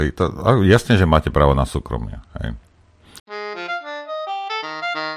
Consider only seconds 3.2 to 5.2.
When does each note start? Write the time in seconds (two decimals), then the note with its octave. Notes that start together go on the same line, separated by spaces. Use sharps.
3.30 G#3
3.55 F3
3.68 F5
3.83 D4
4.08 D#5
4.27 G4
4.49 A4
4.63 D#3
4.82 F5
4.95 D#3